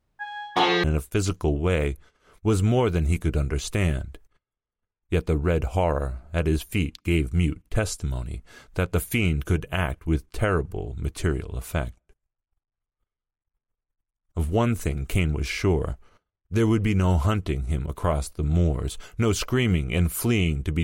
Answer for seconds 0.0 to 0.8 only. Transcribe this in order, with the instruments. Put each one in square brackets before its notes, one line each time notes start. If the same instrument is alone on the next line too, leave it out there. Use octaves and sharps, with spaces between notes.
[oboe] G#5
[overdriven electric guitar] F3 [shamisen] F#4 G#4 A4 [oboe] C#6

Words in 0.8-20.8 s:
in a physical way was more than he could understand. Yet the red horror at his feet gave mute testimony that the fiend could act with terrible material effect. Of one thing Kane was sure. There would be no hunting him across the moors, no screaming and fleeing to be